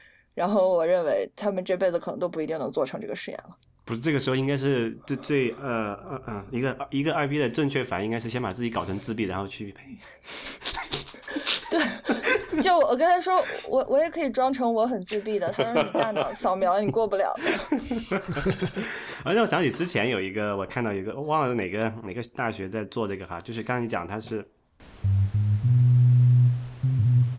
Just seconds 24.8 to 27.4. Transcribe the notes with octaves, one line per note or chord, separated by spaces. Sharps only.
G2
G#2
B2
C3
G#2
B2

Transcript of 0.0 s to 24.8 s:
然后我认为他们这辈子可能都不一定能做成这个实验了。不是这个时候应该是最最呃呃呃一个一个二逼的正确反应应该是先把自己搞成自闭，然后去陪。对，就我跟他说，我我也可以装成我很自闭的。他说你大脑扫描你过不了的。而且我想起之前有一个，我看到一个忘了哪个哪个大学在做这个哈，就是刚才你讲他是